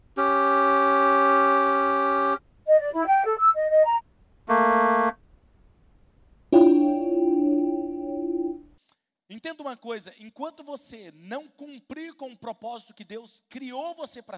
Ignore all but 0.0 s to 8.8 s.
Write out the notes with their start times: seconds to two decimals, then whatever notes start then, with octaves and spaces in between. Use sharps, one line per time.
0.17 C#4 G4
2.67 D#5
2.79 D5
2.92 E4
3.06 G5
3.24 A4
3.38 E6
3.56 D#5
3.69 D#5
3.85 A#5
4.49 A3 A#3
6.52 D4 E4 F4 C#5 G5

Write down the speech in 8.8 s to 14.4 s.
Entenda uma coisa: enquanto você não cumprir com o propósito que Deus criou você para